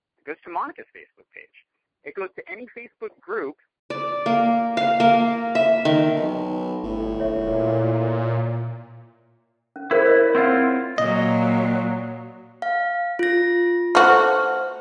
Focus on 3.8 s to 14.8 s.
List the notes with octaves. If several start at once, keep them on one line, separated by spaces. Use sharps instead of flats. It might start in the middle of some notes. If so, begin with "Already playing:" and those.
D5
A#3
F5
A#3
E5
D#3
B1
G1 A2
D#1 C#5 E5
A#2
C#4
E4 G#4 A#4 C5
C5 C#5 D#5
C4 E4 F4 C#5 F#5
A#2 F#3 D#5
F5
F4 A#6
A3 F#4 C5 F6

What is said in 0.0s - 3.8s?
it goes to Monica's Facebook page. It goes to any Facebook group